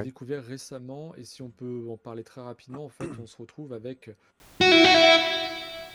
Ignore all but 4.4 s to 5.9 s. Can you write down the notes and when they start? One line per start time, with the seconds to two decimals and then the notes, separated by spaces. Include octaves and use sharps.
4.61 F#4
4.72 E4
4.84 F#4
4.94 E4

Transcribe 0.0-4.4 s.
découvert récemment et si on peut en parler très rapidement, en fait, on se retrouve avec